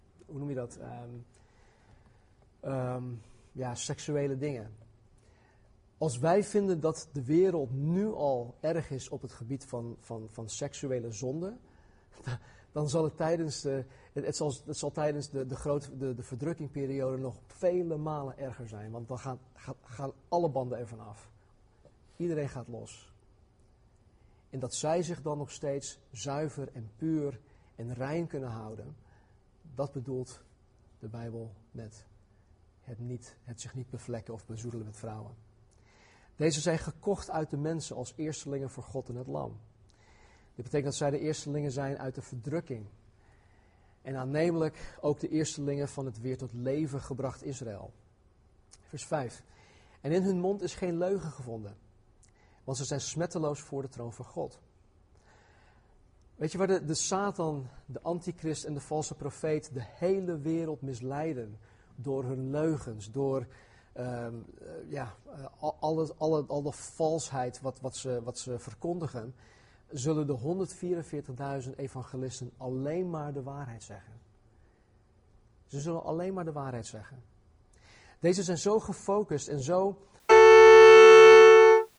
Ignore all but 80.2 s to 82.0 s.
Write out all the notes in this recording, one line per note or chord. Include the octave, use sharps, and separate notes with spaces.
F#4 A4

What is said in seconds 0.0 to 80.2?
hoe noem je dat, um, um, ja, seksuele dingen. Als wij vinden dat de wereld nu al erg is op het gebied van, van, van seksuele zonde, dan zal het tijdens de, het zal, het zal tijdens de, de, groot, de, de verdrukkingperiode nog vele malen erger zijn. Want dan gaan, gaan, gaan alle banden ervan af. Iedereen gaat los. En dat zij zich dan nog steeds zuiver en puur en rein kunnen houden, dat bedoelt de Bijbel met het, niet, het zich niet bevlekken of bezoedelen met vrouwen. Deze zijn gekocht uit de mensen als eerstelingen voor God en het Lam. Dit betekent dat zij de eerstelingen zijn uit de verdrukking. En aannemelijk ook de eerstelingen van het weer tot leven gebracht Israël. Vers 5. En in hun mond is geen leugen gevonden want ze zijn smetteloos voor de troon van God. Weet je waar de, de Satan, de antichrist en de valse profeet de hele wereld misleiden? Door hun leugens, door uh, ja, alle, alle, alle valsheid wat, wat, ze, wat ze verkondigen. Zullen de 144.000 evangelisten alleen maar de waarheid zeggen. Ze zullen alleen maar de waarheid zeggen. Deze zijn zo gefocust en zo